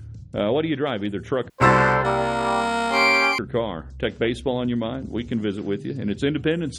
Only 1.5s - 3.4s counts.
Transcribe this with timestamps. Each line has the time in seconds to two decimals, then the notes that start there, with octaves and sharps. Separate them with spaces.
1.61 C2 B2 D3 C5 E6 A6
2.04 G3 A#3
2.91 C#4 G4 C6 D7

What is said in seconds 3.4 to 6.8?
or car? Tech baseball on your mind? We can visit with you. And it's Independence